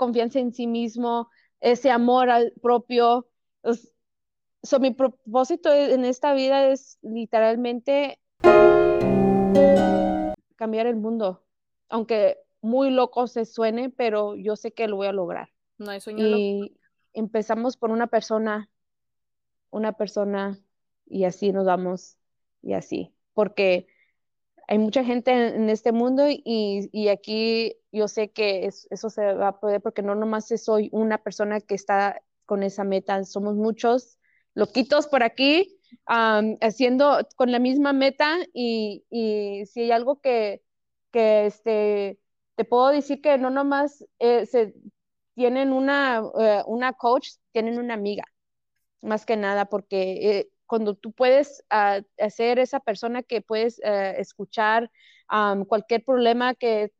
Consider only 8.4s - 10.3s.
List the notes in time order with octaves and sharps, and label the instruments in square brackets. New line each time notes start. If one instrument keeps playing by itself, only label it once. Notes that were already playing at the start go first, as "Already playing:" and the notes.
[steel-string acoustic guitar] D#2 C5 [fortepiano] F4 G#4 D#5
[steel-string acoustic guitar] C3 [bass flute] G3
[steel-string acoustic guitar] C#4 G4
D#4 F5 F#5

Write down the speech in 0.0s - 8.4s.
confianza en sí mismo, ese amor al propio. So, mi propósito en esta vida es literalmente